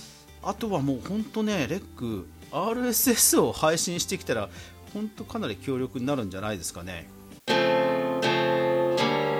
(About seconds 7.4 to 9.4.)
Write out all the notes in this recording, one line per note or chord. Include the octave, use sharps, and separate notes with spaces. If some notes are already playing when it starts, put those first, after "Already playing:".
F2 C#3 F3 A3 C4
F2 C#3 F3 A3 C4
D2 D3 G3 A#3 C#4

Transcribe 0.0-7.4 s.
ああとはもう本当ねレック RSS を配信してきたら 本当かなり強力になるんじゃないですかね。